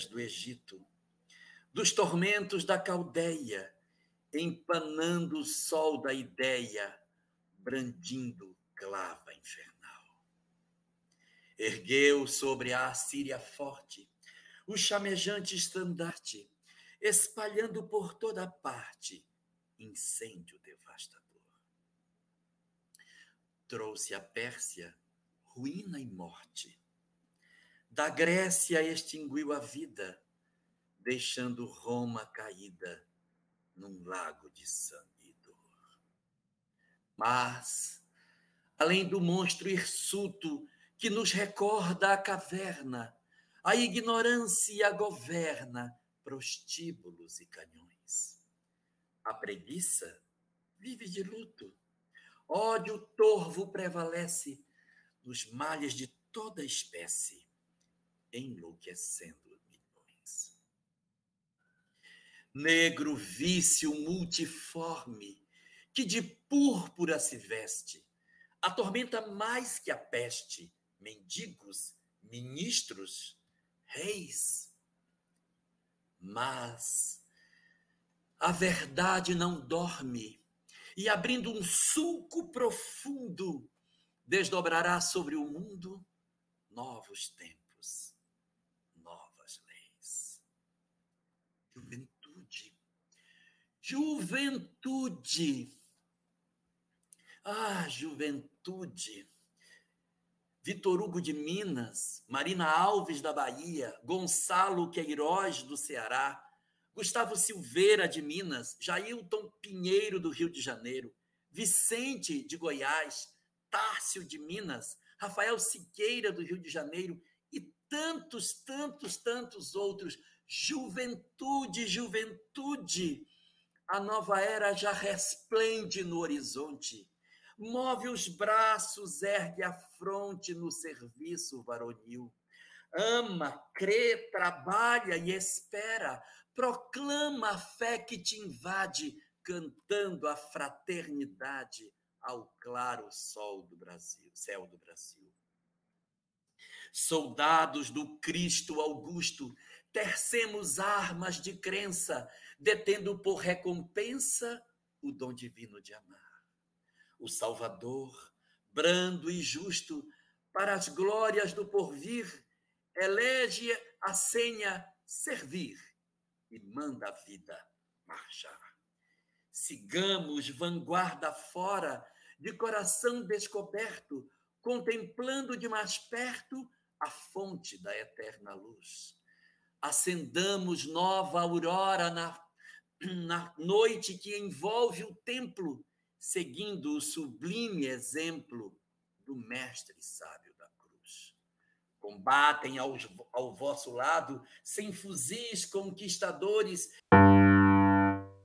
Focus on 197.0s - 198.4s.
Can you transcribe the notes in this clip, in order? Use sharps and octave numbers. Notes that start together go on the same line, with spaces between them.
G2